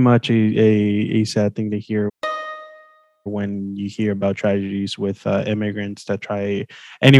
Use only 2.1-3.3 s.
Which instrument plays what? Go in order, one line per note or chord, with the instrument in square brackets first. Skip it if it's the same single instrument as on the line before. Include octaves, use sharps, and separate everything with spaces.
[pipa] D#5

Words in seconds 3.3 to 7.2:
when you hear about tragedies with uh, immigrants that try any